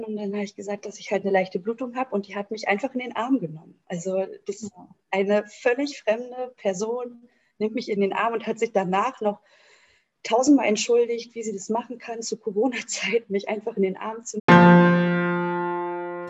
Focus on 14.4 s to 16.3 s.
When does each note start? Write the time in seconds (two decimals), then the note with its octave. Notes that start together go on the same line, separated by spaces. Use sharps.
14.48 F3 G6